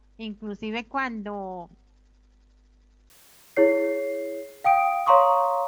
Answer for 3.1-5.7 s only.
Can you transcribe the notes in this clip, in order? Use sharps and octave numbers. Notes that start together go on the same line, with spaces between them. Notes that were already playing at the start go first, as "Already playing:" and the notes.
E4 G#4 C#5 C7
F5 G5 D#6 D7
C#5 F5 A#5 C6 C#6 D#6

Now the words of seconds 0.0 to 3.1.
inclusive cuando